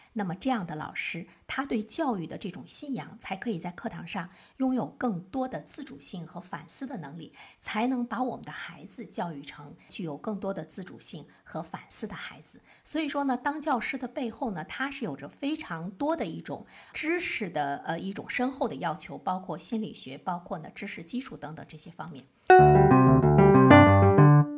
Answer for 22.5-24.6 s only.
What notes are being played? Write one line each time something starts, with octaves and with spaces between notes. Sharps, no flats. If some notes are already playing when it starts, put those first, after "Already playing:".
Already playing: F#4 F#5
D2
G3
C3
D2
D2
G3
C3
G2 D4 D5
G2
G3
D3